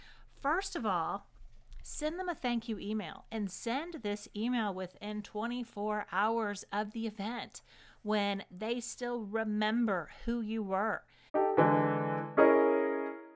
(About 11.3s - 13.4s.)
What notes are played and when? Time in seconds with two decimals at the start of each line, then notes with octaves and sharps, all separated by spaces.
11.34 D#4 G4 A4
11.57 D3 E3 G#3
12.37 C#4 E4 G#4 A#4 C#5 D#5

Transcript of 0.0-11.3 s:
First of all, send them a thank you email and send this email within 24 hours of the event when they still remember who you were.